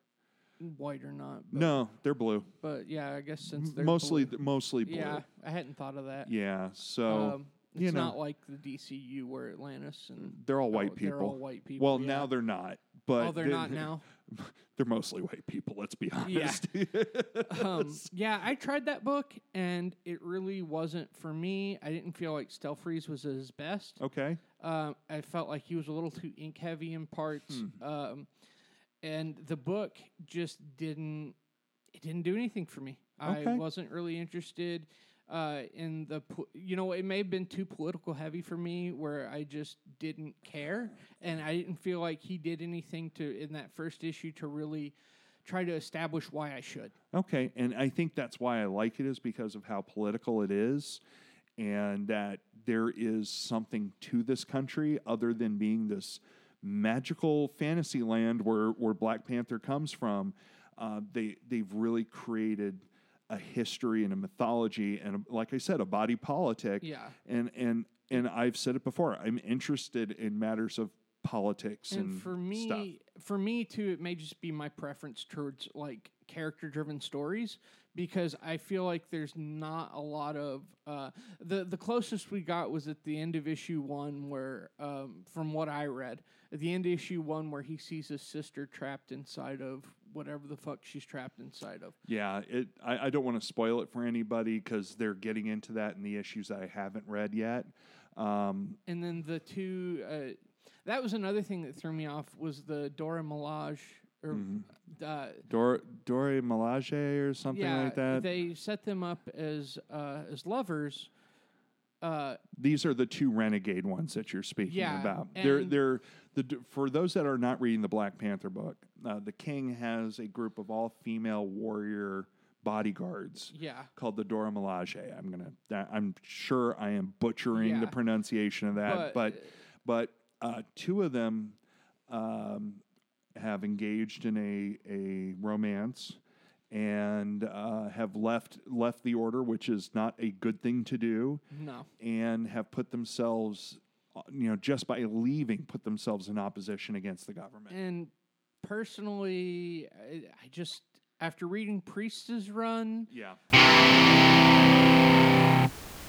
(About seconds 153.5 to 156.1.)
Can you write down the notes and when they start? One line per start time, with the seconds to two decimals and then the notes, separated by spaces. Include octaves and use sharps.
153.54 C3 E3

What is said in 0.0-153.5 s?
white or not. But, No, they're blue. but yeah, I guess since they're Mostly blue- mostly blue. yeah, I hadn't thought of that. Yeah, So Um, it's you know not like the DCU where Atlantis and they're all white people. They're all white people. Well, yeah. now they're not. But oh, they're not now. They're mostly white people. Let's be honest. um, yeah, I tried that book and it really wasn't for me. I didn't feel like Stelfreeze Freeze was his best. okay. Um, I felt like he was a little too ink heavy in parts, Hmm. um, and the book just didn't. It didn't do anything for me. I wasn't really interested uh, in the. You know, it may have been too political heavy for me, where I just didn't care, and I didn't feel like he did anything to in that first issue to really try to establish why I should. Okay, and I think that's why I like it is because of how political it is, and that there is something to this country other than being this magical fantasy land where where Black Panther comes from. Uh, they they've really created a history and a mythology and like I said, a body politic. Yeah. and and and I've said it before. I'm interested in matters of politics and, and for me stuff. for me too it may just be my preference towards like character driven stories because i feel like there's not a lot of uh, the the closest we got was at the end of issue one where um, from what i read at the end of issue one where he sees his sister trapped inside of whatever the fuck she's trapped inside of Yeah, it. I, I don't want to spoil it for anybody because they're getting into that in the issues that I haven't read yet. Um, and then the two uh, that was another thing that threw me off was the Dora Milaje or Mm-hmm. uh, Dor Dore Milaje or something yeah, like that. They set them up as uh, as lovers. These are the two renegade ones that you're speaking Yeah, about. They're they're the for those that are not reading the Black Panther book. Uh, the king has a group of all female warrior bodyguards. Yeah. called the Dora Milaje. I'm gonna. I'm sure I am butchering Yeah. the pronunciation of that, But- but but, uh, two of them um, have engaged in a a romance and uh, have left left the order, which is not a good thing to do, No. and have put themselves, you know, just by leaving, put themselves in opposition against the government. And personally, I, I just after reading Priest's run, yeah.